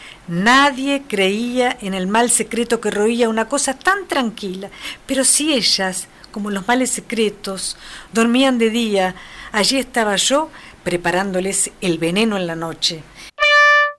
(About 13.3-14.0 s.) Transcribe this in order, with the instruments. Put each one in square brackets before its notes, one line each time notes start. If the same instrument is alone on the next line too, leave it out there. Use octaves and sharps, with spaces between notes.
[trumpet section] D5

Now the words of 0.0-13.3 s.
Nadie creía en el mal secreto que roía una cosa tan tranquila, pero si ellas, como los males secretos, dormían de día, allí estaba yo preparándoles el veneno en la noche,